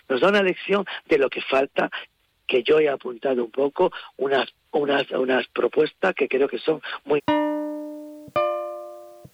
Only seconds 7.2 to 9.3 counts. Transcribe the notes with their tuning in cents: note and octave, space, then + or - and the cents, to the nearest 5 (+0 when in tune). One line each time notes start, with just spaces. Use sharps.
D4 +35 A#5 +35
F4 +0 D5 +30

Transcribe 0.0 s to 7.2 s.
Nos da una lección de lo que falta que yo he apuntado un poco, unas unas, unas propuestas que creo que son muy